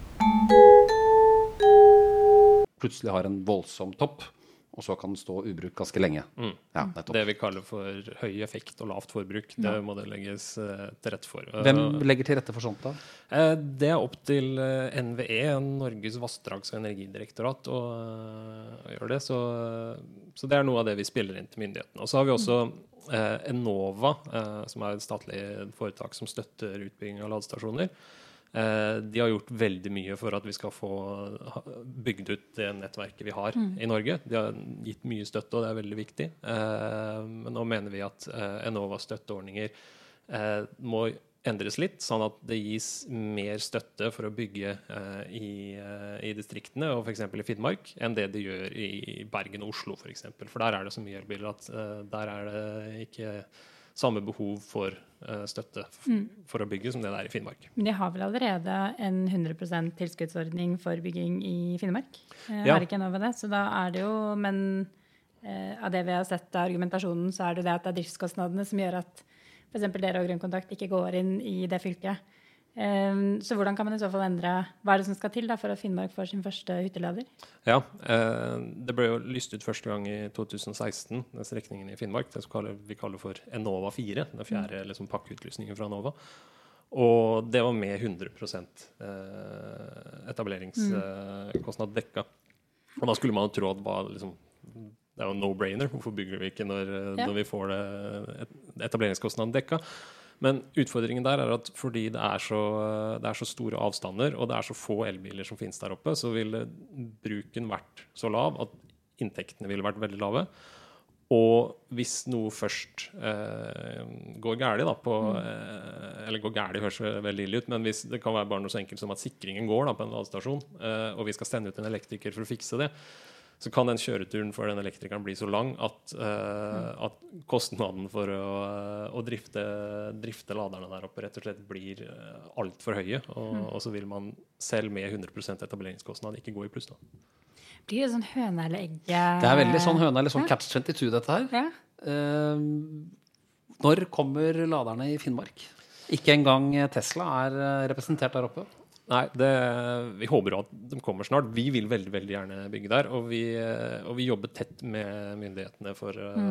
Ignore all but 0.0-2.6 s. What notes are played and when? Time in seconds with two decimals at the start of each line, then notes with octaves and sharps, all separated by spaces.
0.20 G#3 A3 A5
0.49 G#4 B4 G#5
0.89 A4 A5
1.60 G#4 G5